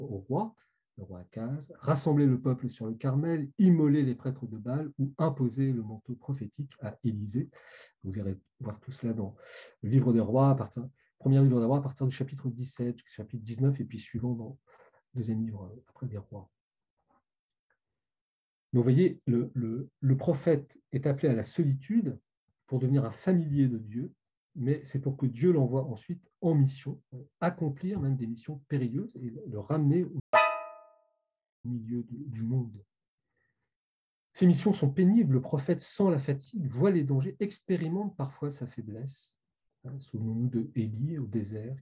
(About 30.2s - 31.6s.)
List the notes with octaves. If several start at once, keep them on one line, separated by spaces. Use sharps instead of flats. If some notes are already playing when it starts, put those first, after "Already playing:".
D#5 E5 A5 B5 D#6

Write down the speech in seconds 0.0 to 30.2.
au roi, le roi Akaz, rassembler le peuple sur le Carmel, immoler les prêtres de Baal ou imposer le manteau prophétique à Élysée. Vous irez voir tout cela dans le livre des rois, premier livre des rois, à partir du chapitre 17, chapitre 19, et puis suivant dans le deuxième livre après des rois. Donc, vous voyez, le, prophète est appelé à la solitude pour devenir un familier de Dieu, mais c'est pour que Dieu l'envoie ensuite en mission, accomplir même des missions périlleuses et le ramener au